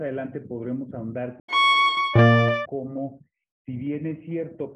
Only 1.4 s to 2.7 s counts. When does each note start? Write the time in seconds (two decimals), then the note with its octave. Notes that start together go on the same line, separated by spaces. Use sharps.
1.51 C#6
2.15 A#2 A#3 D5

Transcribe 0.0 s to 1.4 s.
adelante podremos ahondar